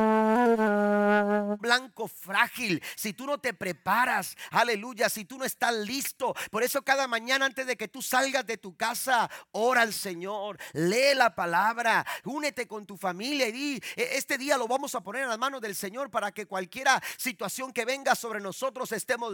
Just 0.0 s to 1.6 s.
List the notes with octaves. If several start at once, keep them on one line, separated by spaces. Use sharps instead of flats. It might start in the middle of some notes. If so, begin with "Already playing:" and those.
Already playing: A3
B3
A#3
A3
G#3